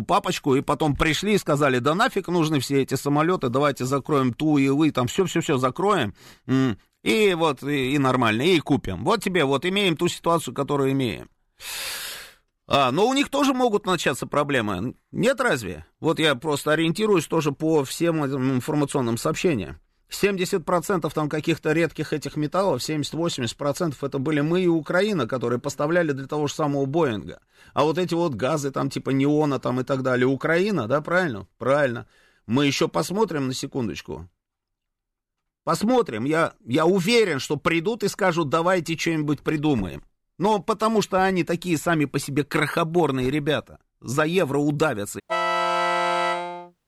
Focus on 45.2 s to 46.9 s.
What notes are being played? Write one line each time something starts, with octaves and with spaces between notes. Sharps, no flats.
F3 E5 B5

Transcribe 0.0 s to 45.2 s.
папочку, и потом пришли и сказали, да нафиг нужны все эти самолеты, давайте закроем ту и вы, там все-все-все закроем, и вот, и, и нормально, и купим. Вот тебе, вот имеем ту ситуацию, которую имеем. А, но у них тоже могут начаться проблемы. Нет разве? Вот я просто ориентируюсь тоже по всем информационным сообщениям. 70% там каких-то редких этих металлов, 70-80% это были мы и Украина, которые поставляли для того же самого Боинга. А вот эти вот газы там типа неона там и так далее, Украина, да, правильно? Правильно. Мы еще посмотрим на секундочку. Посмотрим, я, я уверен, что придут и скажут, давайте что-нибудь придумаем. Но потому что они такие сами по себе крохоборные ребята за евро удавятся.